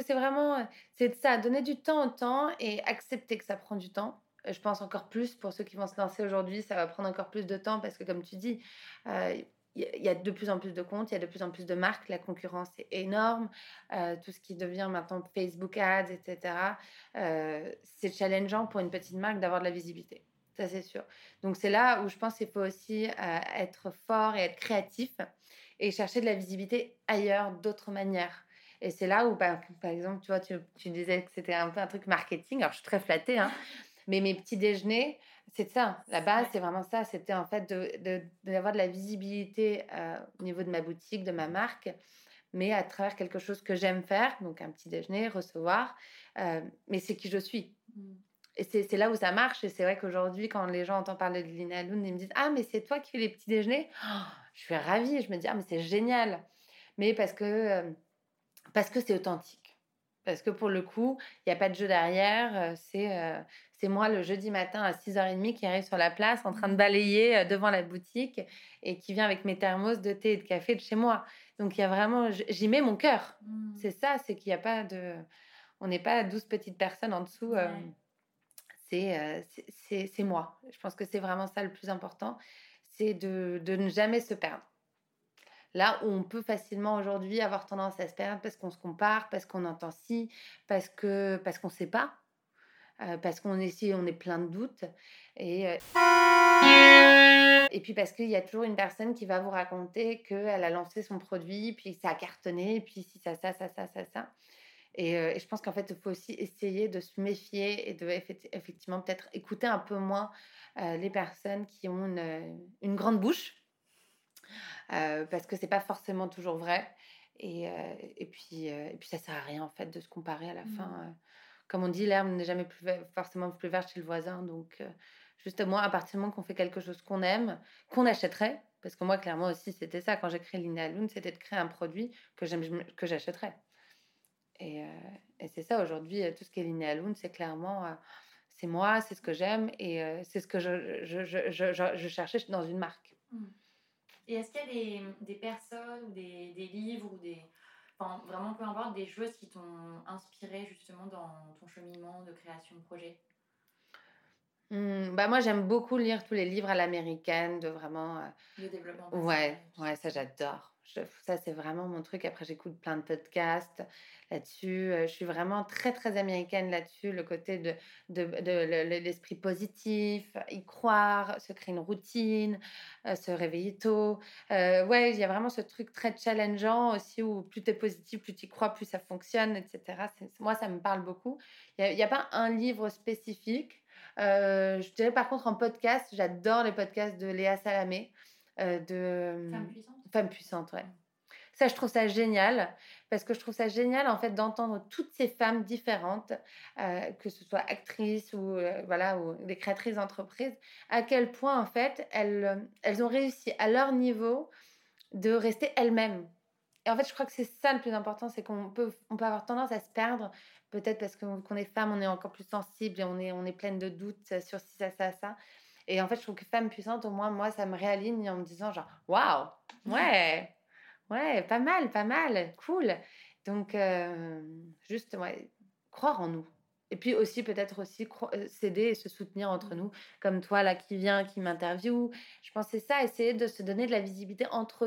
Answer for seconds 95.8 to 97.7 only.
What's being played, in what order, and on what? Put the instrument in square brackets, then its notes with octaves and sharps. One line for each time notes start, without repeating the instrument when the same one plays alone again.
[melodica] F4 F#4 B5
[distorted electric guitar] C#4